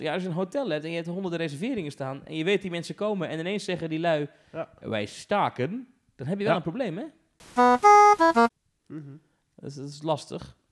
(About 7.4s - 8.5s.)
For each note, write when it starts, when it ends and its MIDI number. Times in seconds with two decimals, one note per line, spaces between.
7.57 7.75 59
7.84 8.13 68
8.20 8.30 64
8.36 8.45 58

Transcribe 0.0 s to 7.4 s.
Ja, als je een hotel hebt en je hebt honderden reserveringen staan en je weet die mensen komen en ineens zeggen die lui, Ja. wij staken, dan heb je wel een probleem, hè?